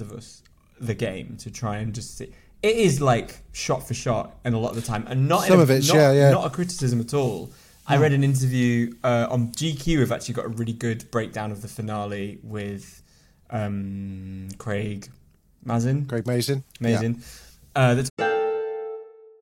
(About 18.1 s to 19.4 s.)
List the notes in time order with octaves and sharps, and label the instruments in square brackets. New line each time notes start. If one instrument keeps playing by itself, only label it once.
[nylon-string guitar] A4 A#4 D5 F5 G5